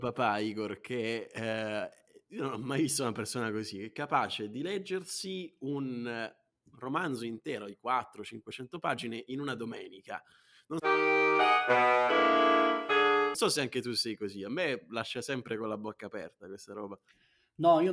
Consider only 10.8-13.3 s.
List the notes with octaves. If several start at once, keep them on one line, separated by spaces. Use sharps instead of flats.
D#3 G4
G#4 D#5 F#5
B2
D3 G#3 A#3 E4
D3 G#4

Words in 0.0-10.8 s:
papà, Igor, che eh, io non ho mai visto una persona così, è capace di leggersi un romanzo intero di 400-500 pagine in una domenica. Non